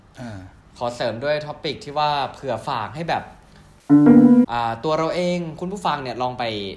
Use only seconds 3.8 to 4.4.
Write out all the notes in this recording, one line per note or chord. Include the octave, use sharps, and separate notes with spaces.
D3
A#3 B3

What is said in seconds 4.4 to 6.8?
ตัวเราเองคุณผู้ฟังเนี่ยลองไป